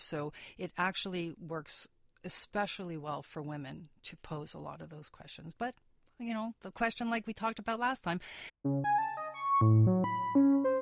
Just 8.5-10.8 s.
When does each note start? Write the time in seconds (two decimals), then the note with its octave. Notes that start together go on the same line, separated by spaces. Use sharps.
8.64 C#3
8.84 G#5
8.98 A5
9.17 D#5
9.34 C#6
9.61 A2
9.87 F#3
10.04 B5
10.35 C#4
10.64 C5